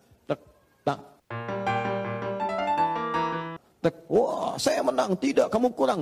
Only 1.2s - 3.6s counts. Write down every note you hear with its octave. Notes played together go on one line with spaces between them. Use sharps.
A#2
G3
A#2 G5
G3
A#2
G3
G3 A5
E5
D4 F5
A5
E3 A5
A#3
E3 A#5
E3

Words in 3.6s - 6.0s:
tak. Wah, saya menang. Tidak, kamu kurang.